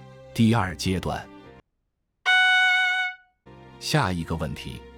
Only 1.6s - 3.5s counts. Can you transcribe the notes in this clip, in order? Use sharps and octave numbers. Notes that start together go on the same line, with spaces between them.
F#5